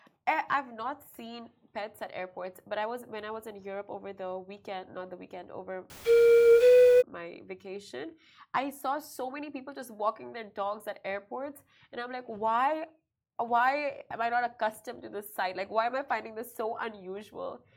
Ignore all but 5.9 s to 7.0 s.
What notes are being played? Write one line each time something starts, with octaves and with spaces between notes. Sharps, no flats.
A#4
B4